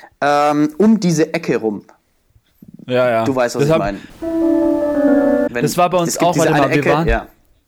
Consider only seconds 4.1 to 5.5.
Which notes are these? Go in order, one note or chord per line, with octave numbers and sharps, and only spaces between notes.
E4 E5
D4 D5
D4 D5
D4 D5
C#4 C#5
B3 B4
D4 D5